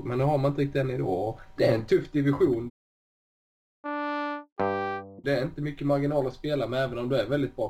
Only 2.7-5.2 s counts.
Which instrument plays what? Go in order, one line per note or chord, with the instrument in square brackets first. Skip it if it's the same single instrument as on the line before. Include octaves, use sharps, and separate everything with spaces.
[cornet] D4
[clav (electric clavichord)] G2 [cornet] G4